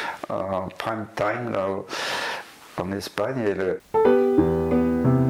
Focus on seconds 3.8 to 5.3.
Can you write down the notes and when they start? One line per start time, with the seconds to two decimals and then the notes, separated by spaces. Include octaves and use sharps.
3.94 A4
4.05 B3 G4 B4
4.38 E2
4.71 B3
5.04 C3